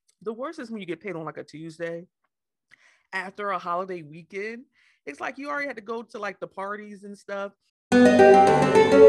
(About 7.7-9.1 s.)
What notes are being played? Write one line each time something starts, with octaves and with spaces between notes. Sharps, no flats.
B3
D#5
G4
C4
D2
C4
A4
C#4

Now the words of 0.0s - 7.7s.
The worst is when you get paid on like a Tuesday after a holiday weekend. It's like you already had to go to like the parties and stuff